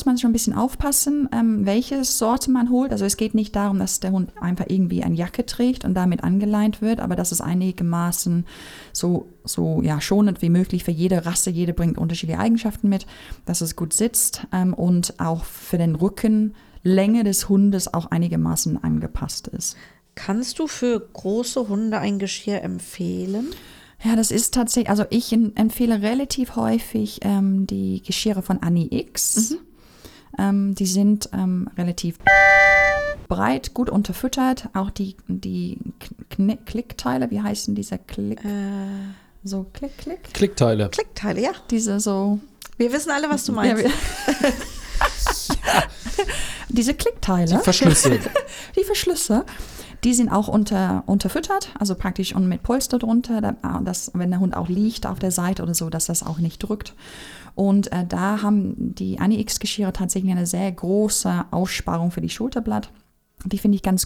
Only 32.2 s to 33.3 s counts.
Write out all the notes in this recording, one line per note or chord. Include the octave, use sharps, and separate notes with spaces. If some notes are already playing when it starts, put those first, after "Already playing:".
D5 G5 B6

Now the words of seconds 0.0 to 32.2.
man schon ein bisschen aufpassen, ähm, welche Sorte man holt. Also es geht nicht darum, dass der Hund einfach irgendwie eine Jacke trägt und damit angeleint wird, aber dass es einigermaßen so, so ja, schonend wie möglich für jede Rasse, jede bringt unterschiedliche Eigenschaften mit, dass es gut sitzt ähm, und auch für den Rücken Länge des Hundes auch einigermaßen angepasst ist. kannst du für große Hunde ein Geschirr empfehlen? Ja, das ist tatsächlich, also ich empfehle relativ häufig ähm, die Geschirre von Annie X. Ähm, die sind ähm, relativ